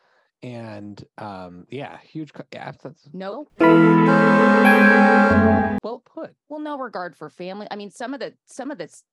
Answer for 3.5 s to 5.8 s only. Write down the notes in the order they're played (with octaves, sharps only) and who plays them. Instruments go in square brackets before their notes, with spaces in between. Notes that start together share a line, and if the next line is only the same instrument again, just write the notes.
[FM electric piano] E3 B5 [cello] G#3 B3 [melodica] F4 [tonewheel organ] A4
[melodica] C#4 C5
[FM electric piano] G5 G#5
[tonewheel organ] F#2 A3